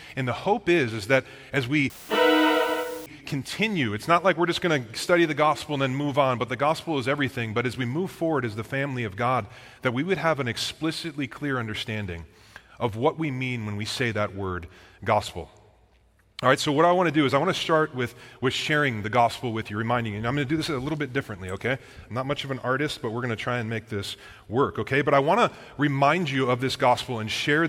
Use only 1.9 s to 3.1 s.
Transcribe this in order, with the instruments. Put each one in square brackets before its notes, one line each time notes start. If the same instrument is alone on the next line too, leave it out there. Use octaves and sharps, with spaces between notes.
[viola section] D#4 A#4 B4 E5 F#5 B5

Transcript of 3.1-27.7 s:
continue, it's not like we're just going to study the gospel and then move on, but the gospel is everything. But as we move forward as the family of God, that we would have an explicitly clear understanding of what we mean when we say that word gospel. All right, so what I want to do is I want to start with, with sharing the gospel with you, reminding you. And I'm going to do this a little bit differently, okay? I'm not much of an artist, but we're going to try and make this work, okay? But I want to remind you of this gospel and share